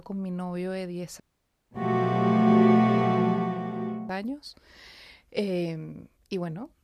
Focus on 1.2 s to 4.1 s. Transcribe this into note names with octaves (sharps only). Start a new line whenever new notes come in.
B2 F3 F#3 A3 F#4 G4